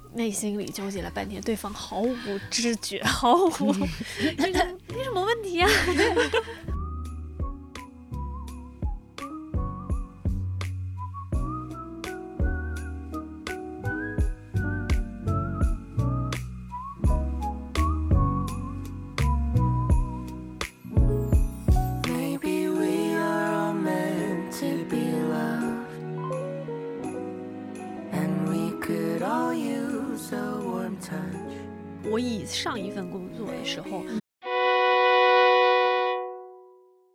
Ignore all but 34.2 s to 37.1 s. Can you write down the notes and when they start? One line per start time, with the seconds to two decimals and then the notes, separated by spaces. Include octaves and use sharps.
34.48 F#4 B4